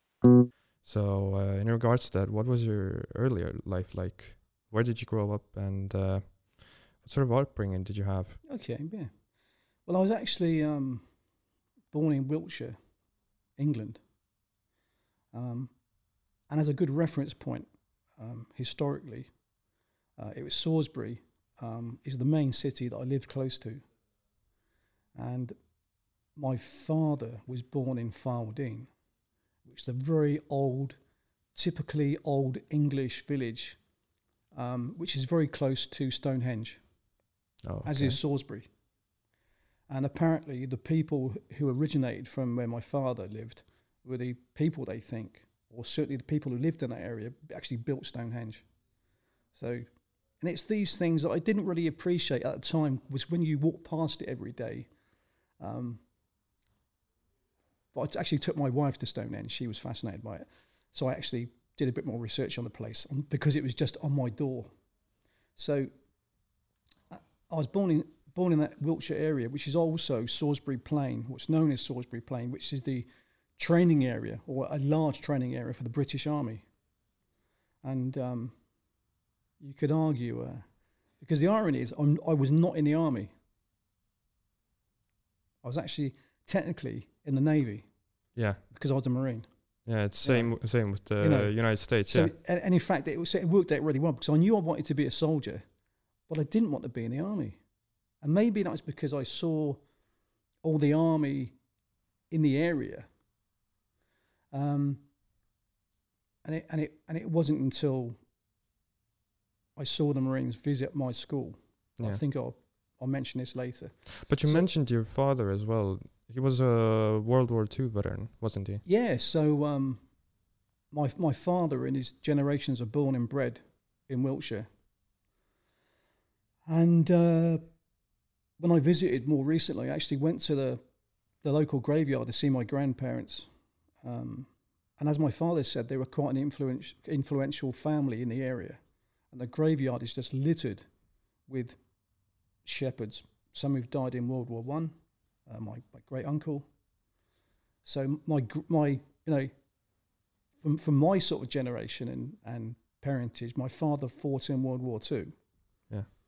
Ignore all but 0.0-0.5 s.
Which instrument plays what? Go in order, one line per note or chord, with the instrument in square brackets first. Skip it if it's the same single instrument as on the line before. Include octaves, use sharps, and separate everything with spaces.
[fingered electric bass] B2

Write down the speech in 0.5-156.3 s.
So, uh, in regards to that, what was your earlier life like? Where did you grow up, and uh, what sort of upbringing did you have? Okay, yeah. Well, I was actually um, born in Wiltshire, England. Um, and as a good reference point, um, historically, uh, it was Salisbury um, is the main city that I lived close to. And my father was born in Farwardine, which is a very old, typically old English village, um, which is very close to Stonehenge Oh, as is Salisbury. And apparently, the people who originated from where my father lived were the people they think, or certainly the people who lived in that area, actually built Stonehenge. So, and it's these things that I didn't really appreciate at the time was when you walk past it every day. Um, but I actually took my wife to Stonehenge. She was fascinated by it. So I actually did a bit more research on the place because it was just on my door. So I was born in born in that Wiltshire area, which is also Salisbury Plain, what's known as Salisbury Plain, which is the training area or a large training area for the British Army. And um, you could argue, uh, because the irony is, I'm, I was not in the army. I was actually technically in the navy Yeah. because I was a marine. Yeah, it's Yeah. same same with the You know, United States. So, yeah, and, and in fact, it, was, it worked out really well because I knew I wanted to be a soldier, but I didn't want to be in the army. And maybe that was because I saw all the army in the area. Um, and it and it and it wasn't until I saw the Marines visit my school. I think I'll I'll mention this later. But you so- mentioned your father as well. He was a World War II veteran, wasn't he? Yeah, so um, my my father and his generations are born and bred in Wiltshire, and uh, when I visited more recently, I actually went to the the local graveyard to see my grandparents. Um, and as my father said, they were quite an influence, influential family in the area, and the graveyard is just littered with shepherds. Some who've died in World War One, uh, my, my great uncle. So my my you know from from my sort of generation and and parentage, my father fought in World War Two. Yeah.